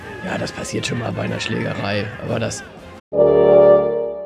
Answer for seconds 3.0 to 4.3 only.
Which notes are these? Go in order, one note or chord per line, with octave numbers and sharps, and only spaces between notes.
D2 F#3 G#4 A#4 D5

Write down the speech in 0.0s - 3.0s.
Ja, das passiert schon mal bei einer Schlägerei, aber das,